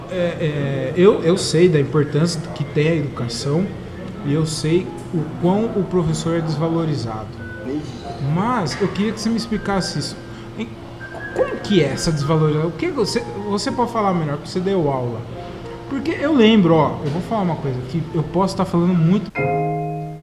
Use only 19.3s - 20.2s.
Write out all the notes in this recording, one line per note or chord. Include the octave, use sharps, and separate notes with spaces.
D#3 G#4 C5 F5 C7 D#7